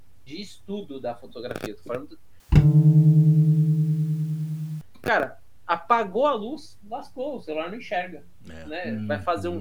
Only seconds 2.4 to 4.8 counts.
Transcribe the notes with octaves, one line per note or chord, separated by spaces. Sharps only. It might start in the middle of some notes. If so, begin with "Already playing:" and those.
D3 D#3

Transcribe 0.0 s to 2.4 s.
de estudo da fotografia. Tô falando.